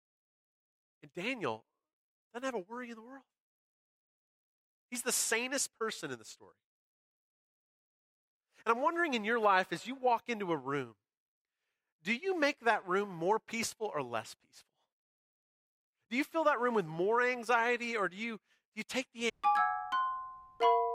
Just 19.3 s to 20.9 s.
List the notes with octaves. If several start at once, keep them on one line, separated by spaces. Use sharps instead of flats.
G#5 D6
F#5 E6 G#6
C6 F#6
A#4 F5 B5 C#6